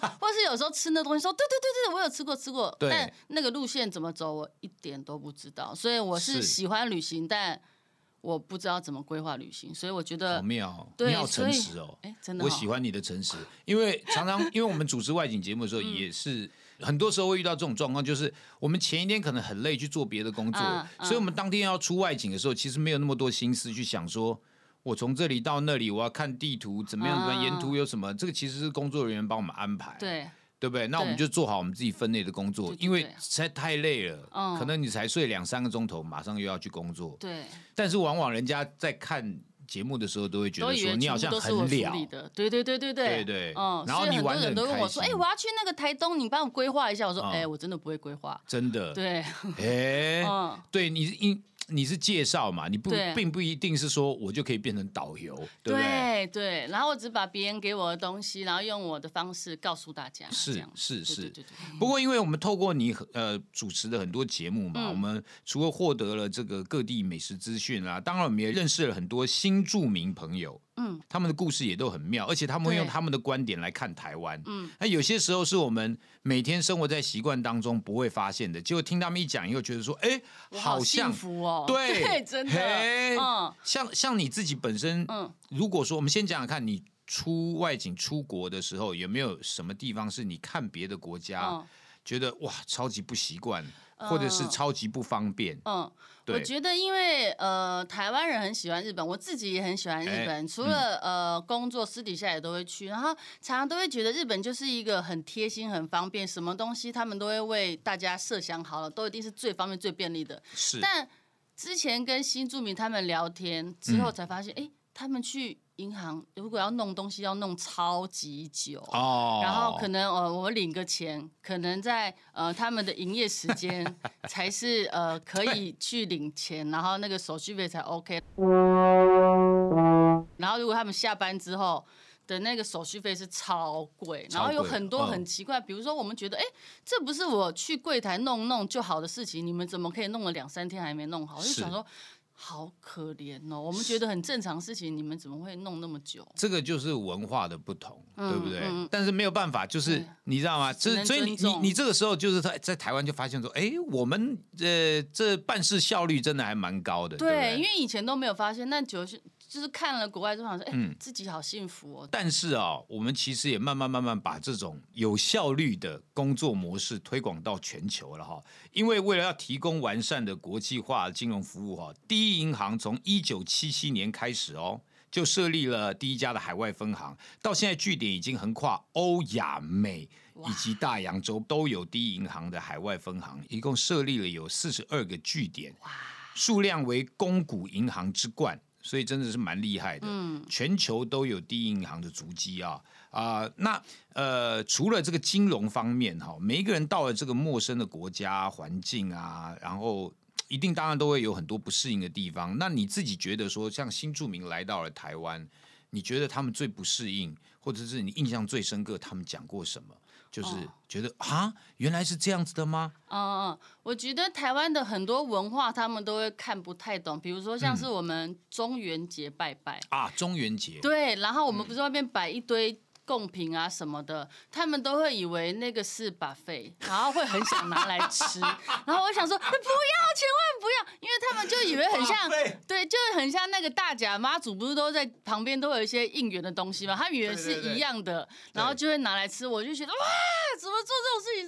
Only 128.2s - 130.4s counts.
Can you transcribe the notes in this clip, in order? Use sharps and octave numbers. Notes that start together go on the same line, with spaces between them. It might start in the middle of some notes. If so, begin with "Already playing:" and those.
F#3
E3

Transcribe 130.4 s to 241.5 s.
然后如果他们下班之后的那个手续费是超贵，然后有很多很奇怪，比如说我们觉得，哎，这不是我去柜台弄弄就好的事情，你们怎么可以弄了两三天还没弄好？我就想说。好可怜哦，我们觉得很正常事情，你们怎么会弄那么久？这个就是文化的不同，对不对？但是没有办法，就是你知道吗？这所以你你你这个时候就是在在台湾就发现说，哎，我们呃这办事效率真的还蛮高的。对，因为以前都没有发现，那就是。就是看了国外之后，说哎，自己好幸福哦。但是啊，我们其实也慢慢慢慢把这种有效率的工作模式推广到全球了哈。因为为了要提供完善的国际化金融服务哈，第一银行从一九七七年开始哦，就设立了第一家的海外分行，到现在据点已经横跨欧亚美以及大洋洲，都有第一银行的海外分行，一共设立了有四十二个据点，数量为公股银行之冠。所以真的是蛮厉害的，嗯，全球都有第一银行的足迹啊啊！那呃，除了这个金融方面哈，每一个人到了这个陌生的国家环境啊，然后一定当然都会有很多不适应的地方。那你自己觉得说，像新住民来到了台湾，你觉得他们最不适应，或者是你印象最深刻，他们讲过什么？就是觉得啊，原来是这样子的吗？嗯嗯，我觉得台湾的很多文化，他们都会看不太懂。比如说，像是我们中元节拜拜啊，中元节对，然后我们不是外面摆一堆。贡品啊什么的，他们都会以为那个是把费，然后会很想拿来吃。然后我想说，不要，千万不要，因为他们就以为很像，对，就是很像那个大甲妈祖，不是都在旁边都有一些应援的东西嘛？他以为是一样的，然后就会拿来吃。我就觉得哇，怎么做这种事情？